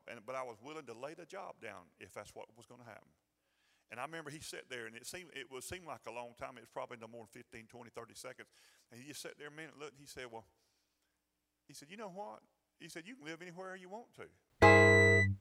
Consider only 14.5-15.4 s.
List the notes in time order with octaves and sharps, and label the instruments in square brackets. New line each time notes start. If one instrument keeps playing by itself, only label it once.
[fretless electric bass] G2 [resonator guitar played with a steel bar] E4 G#4 C5 [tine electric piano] A#4 [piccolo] B6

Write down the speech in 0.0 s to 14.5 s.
And, but I was willing to lay the job down if that's what was going to happen. And I remember he sat there, and it seemed it would seem like a long time. It was probably no more than 15, 20, 30 seconds. And he just sat there a minute, looked, and he said, Well, he said, You know what? He said, You can live anywhere you want to.